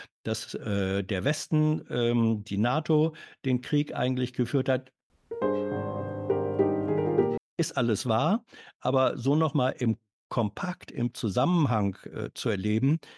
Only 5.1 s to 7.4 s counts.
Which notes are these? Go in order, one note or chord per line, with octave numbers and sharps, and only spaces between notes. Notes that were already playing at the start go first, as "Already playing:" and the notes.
A#4
G2 G#4 C5
G#1
G#1
G#1 G4 A#4
G2 D#4 G4
D#3 G#4
A#4
F4 G#4
A#2 G4 A#4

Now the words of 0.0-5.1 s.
dass äh, der Westen, ähm, die NATO, den Krieg eigentlich geführt hat,